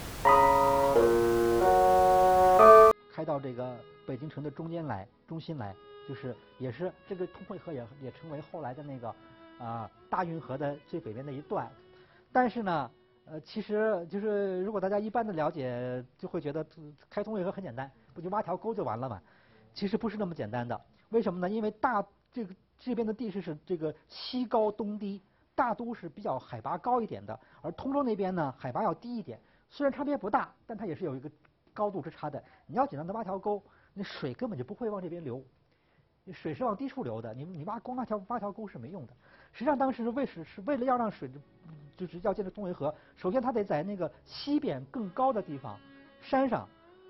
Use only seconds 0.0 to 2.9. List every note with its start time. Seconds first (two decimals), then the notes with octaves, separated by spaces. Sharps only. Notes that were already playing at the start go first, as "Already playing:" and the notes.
0.25 C#3 A#5 B5 D#6
0.96 A#2 A#4
1.61 F#3
2.59 A3 D6 D#6